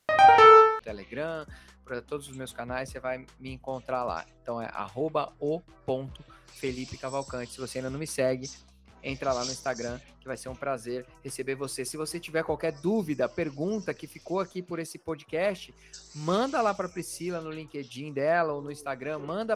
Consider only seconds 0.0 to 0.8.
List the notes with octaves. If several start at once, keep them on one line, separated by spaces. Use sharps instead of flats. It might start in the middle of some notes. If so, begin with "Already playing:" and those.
D#5
G5
A#4
A4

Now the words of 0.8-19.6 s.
Telegram, para todos os meus canais, você vai me encontrar lá. Então é arroba Felipe Cavalcante. Se você ainda não me segue, entra lá no Instagram, que vai ser um prazer receber você. Se você tiver qualquer dúvida, pergunta que ficou aqui por esse podcast, manda lá para Priscila no LinkedIn dela ou no Instagram, manda